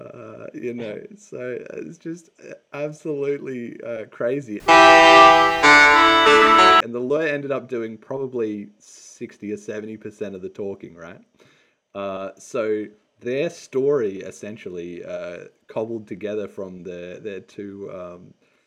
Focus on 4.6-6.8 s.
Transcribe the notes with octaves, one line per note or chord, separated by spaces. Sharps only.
E3 G4
G4
D3
E4
A3 D4
E4
D4
E4
F#3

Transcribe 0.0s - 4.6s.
Uh, you know, so it's just absolutely uh, crazy.